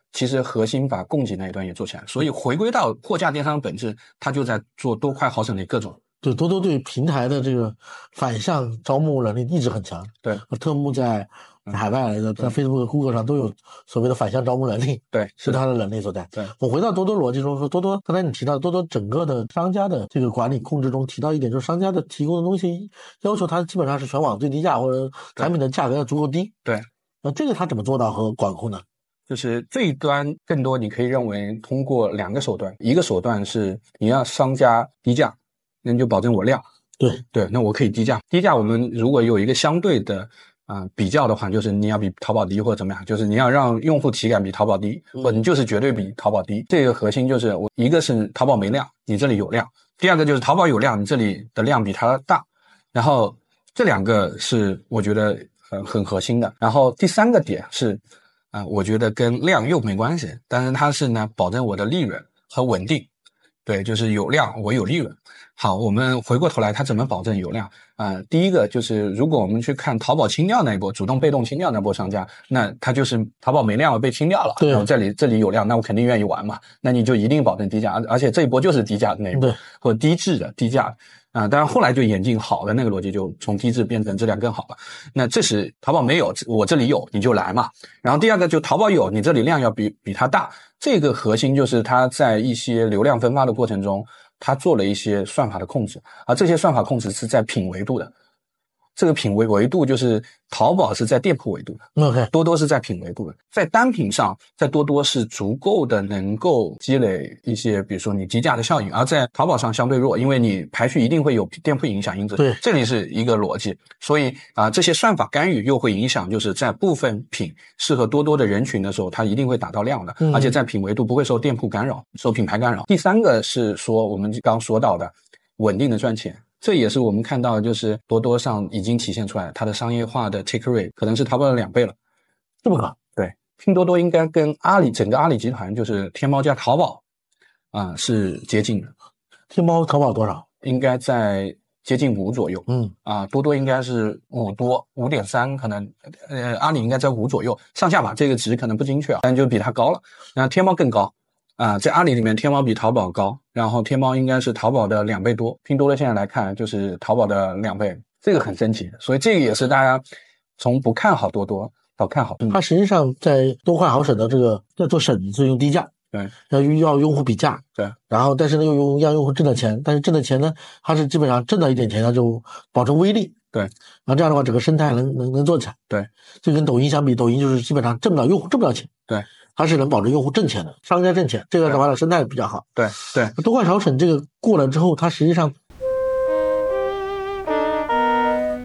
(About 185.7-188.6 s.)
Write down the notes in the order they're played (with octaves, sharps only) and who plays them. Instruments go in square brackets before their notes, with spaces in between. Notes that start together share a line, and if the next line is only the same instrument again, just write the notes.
[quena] C5
[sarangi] D#4
G4
[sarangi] D4 [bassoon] D#4 [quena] A4
[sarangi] B3 [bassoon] A#4 [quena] D#5
[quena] D#5